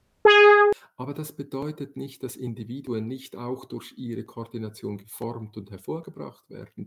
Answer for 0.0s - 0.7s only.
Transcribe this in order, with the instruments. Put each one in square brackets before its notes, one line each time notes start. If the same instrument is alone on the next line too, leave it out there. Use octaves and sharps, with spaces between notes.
[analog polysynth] G#4